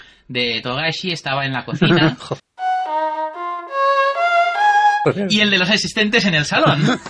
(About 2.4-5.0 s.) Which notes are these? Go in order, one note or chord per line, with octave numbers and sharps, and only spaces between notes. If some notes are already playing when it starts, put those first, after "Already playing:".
F#5
D#4
F4
C#5
F5
G#5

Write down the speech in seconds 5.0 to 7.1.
y el de los asistentes en el salón.